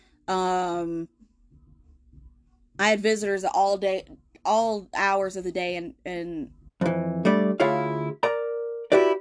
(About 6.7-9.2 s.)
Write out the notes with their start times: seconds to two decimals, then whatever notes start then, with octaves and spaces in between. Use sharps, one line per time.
6.81 F2 E3
7.25 G3 A3 D4 D5
7.60 D2 E4 F4 G#4 C#5 F5
8.23 A#4 D5 A#5
8.92 E4 F#4 G4 B4 D5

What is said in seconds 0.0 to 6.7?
Um, I had visitors all day, all hours of the day and, and